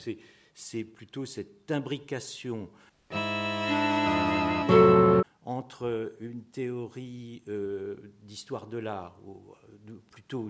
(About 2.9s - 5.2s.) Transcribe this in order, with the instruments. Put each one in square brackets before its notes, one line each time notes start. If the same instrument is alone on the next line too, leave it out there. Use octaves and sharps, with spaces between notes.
[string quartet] G#2 E4 E6
[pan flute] D4
[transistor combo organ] F2 D#5
[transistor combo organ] F2 A2 C3 [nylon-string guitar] F#3 [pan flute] A4